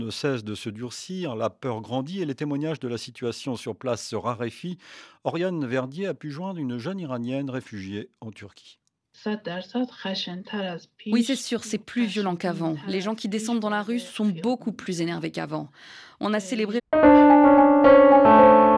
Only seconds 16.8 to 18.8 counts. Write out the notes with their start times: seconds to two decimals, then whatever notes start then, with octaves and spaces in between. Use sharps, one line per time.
16.93 D#4
17.03 D4 C5
17.30 G#5
17.44 C#4
17.58 G#5
17.84 C#4 C5
18.12 G#5
18.25 A3
18.39 C5